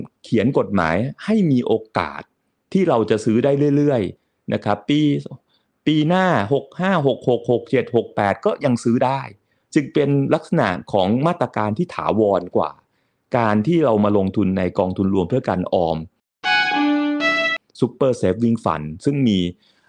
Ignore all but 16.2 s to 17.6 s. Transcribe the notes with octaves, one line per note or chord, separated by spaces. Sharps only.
F#5 G#5
D4
E5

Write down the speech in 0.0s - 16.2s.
เขียนกฎหมายให้มีโอกาสที่เราจะซื้อได้เรื่อยๆนะครับปีปีหน้า 65 66 67 68 ก็ยังซื้อได้ จึงเป็นลักษณะของมาตรการที่ถาวรกว่าการที่เรามาลงทุนในกองทุนรวมเพื่อการออม